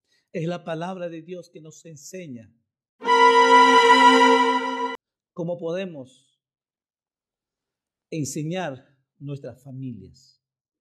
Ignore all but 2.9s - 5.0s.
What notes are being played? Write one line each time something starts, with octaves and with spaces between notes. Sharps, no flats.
C4 A#4 B5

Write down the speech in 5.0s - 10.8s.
cómo podemos enseñar nuestras familias.